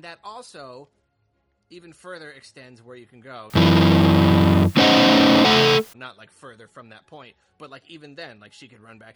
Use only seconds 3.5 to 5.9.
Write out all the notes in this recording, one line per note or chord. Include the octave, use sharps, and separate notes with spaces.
F#2 E3
A3 C#4 D#4 C5 D#5 F#5
A3 A4 F#5